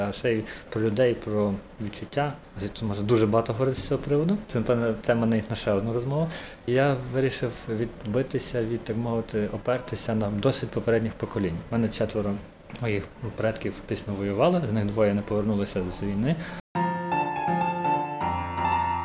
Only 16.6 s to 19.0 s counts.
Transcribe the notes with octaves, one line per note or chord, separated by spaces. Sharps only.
F3 A#5
D3 A5
G#5
F3
A5
D3 A5
F2 A#5
F2 A#5
A5
A#5